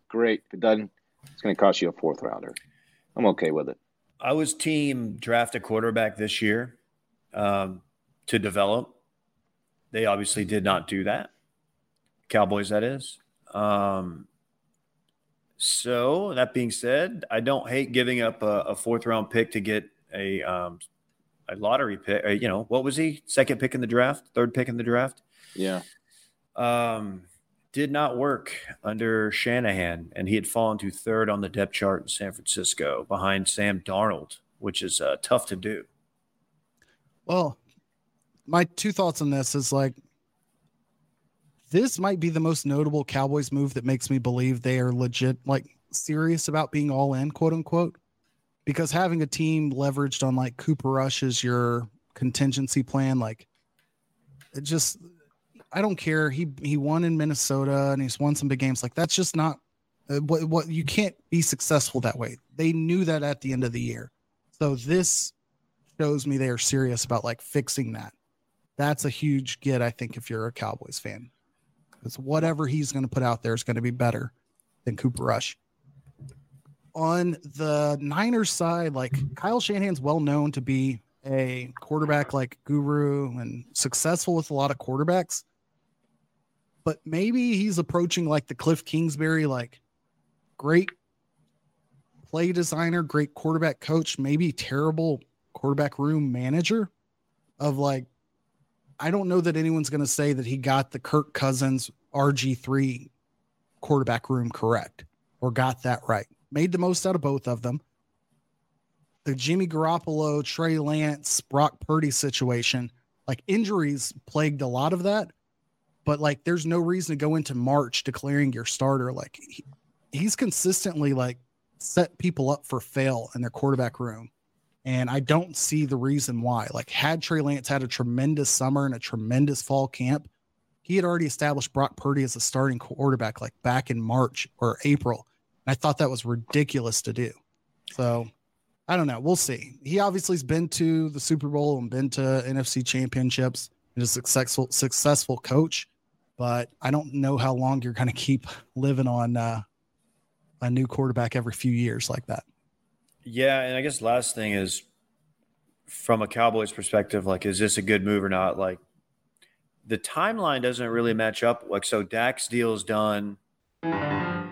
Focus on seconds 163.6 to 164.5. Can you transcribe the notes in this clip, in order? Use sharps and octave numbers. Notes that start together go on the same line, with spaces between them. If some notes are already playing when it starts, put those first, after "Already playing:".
E3
G2
D3
G2
F3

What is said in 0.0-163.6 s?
Great. If it doesn't, it's going to cost you a fourth rounder. I'm okay with it. I was team draft a quarterback this year um, to develop. They obviously did not do that. Cowboys, that is. Um, so that being said, I don't hate giving up a, a fourth round pick to get a um, a lottery pick. Uh, you know, what was he? Second pick in the draft, third pick in the draft. Yeah. Um, did not work under Shanahan, and he had fallen to third on the depth chart in San Francisco behind Sam Darnold, which is uh, tough to do. Well, my two thoughts on this is like this might be the most notable Cowboys move that makes me believe they are legit, like serious about being all in, quote unquote. Because having a team leveraged on like Cooper Rush as your contingency plan, like it just, I don't care. He he won in Minnesota and he's won some big games. Like that's just not uh, what what you can't be successful that way. They knew that at the end of the year. So this shows me they are serious about like fixing that. That's a huge get, I think, if you're a Cowboys fan because whatever he's going to put out there is going to be better than Cooper Rush. On the Niners side, like Kyle Shanahan's well known to be a quarterback like guru and successful with a lot of quarterbacks. But maybe he's approaching like the Cliff Kingsbury, like great play designer, great quarterback coach, maybe terrible quarterback room manager of like I don't know that anyone's going to say that he got the Kirk Cousins RG3 quarterback room correct or got that right. Made the most out of both of them. The Jimmy Garoppolo, Trey Lance, Brock Purdy situation, like injuries plagued a lot of that. But like, there's no reason to go into March declaring your starter. Like, he, he's consistently like set people up for fail in their quarterback room. And I don't see the reason why. Like, had Trey Lance had a tremendous summer and a tremendous fall camp, he had already established Brock Purdy as a starting quarterback like back in March or April. And I thought that was ridiculous to do. So I don't know. We'll see. He obviously has been to the Super Bowl and been to NFC championships and a successful, successful coach. But I don't know how long you're going to keep living on uh, a new quarterback every few years like that. Yeah, and I guess last thing is from a Cowboys perspective, like, is this a good move or not? Like, the timeline doesn't really match up. Like, so Dak's deal is done